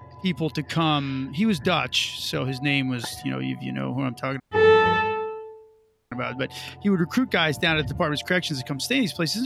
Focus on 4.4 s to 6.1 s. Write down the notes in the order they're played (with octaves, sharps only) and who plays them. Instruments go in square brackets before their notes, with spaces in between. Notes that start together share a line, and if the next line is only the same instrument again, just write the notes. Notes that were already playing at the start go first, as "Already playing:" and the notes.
[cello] A4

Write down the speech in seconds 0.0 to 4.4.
people to come. He was Dutch, so his name was you know you, you know who I'm talking